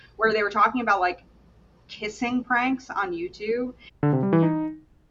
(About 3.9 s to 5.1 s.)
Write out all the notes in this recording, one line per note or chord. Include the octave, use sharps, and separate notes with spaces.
D3
C3
G3
E3
D#4